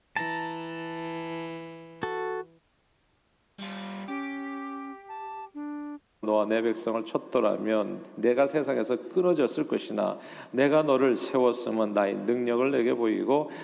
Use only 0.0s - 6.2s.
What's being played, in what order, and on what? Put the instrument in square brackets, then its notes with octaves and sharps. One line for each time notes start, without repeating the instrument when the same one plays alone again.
[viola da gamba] E3 [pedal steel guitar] A5 A#5
[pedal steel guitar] F#4 A4
[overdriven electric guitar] G3 F4
[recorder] C#4 [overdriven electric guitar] G4
[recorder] A5
D4